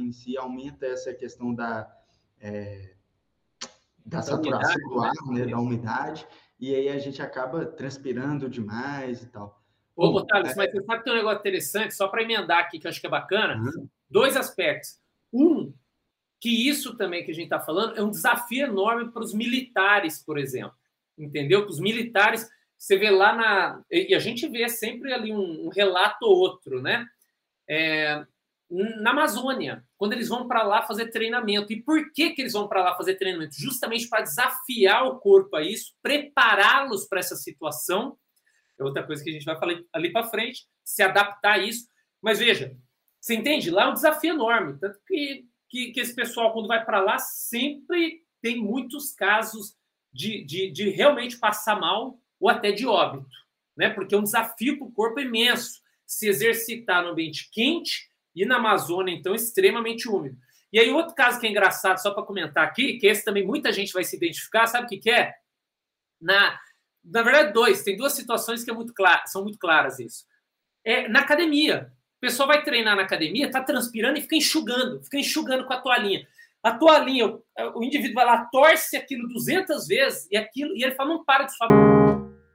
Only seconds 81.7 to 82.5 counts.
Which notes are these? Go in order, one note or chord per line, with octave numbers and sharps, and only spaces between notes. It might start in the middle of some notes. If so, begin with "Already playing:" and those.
Already playing: D#2 C#3 G#3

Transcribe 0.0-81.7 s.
em si aumenta essa questão da, é, da, saturação umidade, do ar, né, da umidade, e aí a gente acaba transpirando demais e tal. Ô, Bom, Thales, é... mas você sabe que tem um negócio interessante, só para emendar aqui, que eu acho que é bacana, uhum. dois aspectos. Um, que isso também que a gente está falando é um desafio enorme para os militares, por exemplo. Entendeu? Que os militares você vê lá na. E a gente vê sempre ali um, um relato ou outro, né? É, na Amazônia, quando eles vão para lá fazer treinamento. E por que, que eles vão para lá fazer treinamento? Justamente para desafiar o corpo a isso, prepará-los para essa situação. É outra coisa que a gente vai falar ali para frente, se adaptar a isso. Mas veja, você entende? Lá é um desafio enorme. Tanto que, que, que esse pessoal, quando vai para lá, sempre tem muitos casos de, de, de realmente passar mal ou até de óbito, né? Porque é um desafio para o corpo imenso se exercitar no ambiente quente e na Amazônia, então, extremamente úmido. E aí, outro caso que é engraçado, só para comentar aqui, que esse também muita gente vai se identificar, sabe o que, que é? Na, na verdade, dois, tem duas situações que é muito clara, são muito claras isso. É na academia. O pessoal vai treinar na academia, tá transpirando e fica enxugando, fica enxugando com a toalhinha. A toalhinha, o, o indivíduo vai lá, torce aquilo 200 vezes e aquilo e ele fala, não para de suar.